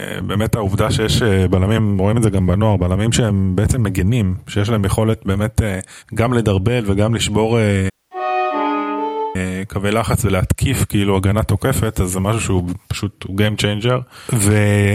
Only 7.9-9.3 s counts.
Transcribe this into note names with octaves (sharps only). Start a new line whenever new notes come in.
F#4 D#5
G#3 D4
A4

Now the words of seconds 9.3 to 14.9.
קווי לחץ ולהתקיף כאילו הגנה תוקפת, אז זה משהו שהוא פשוט Game Changer. ו,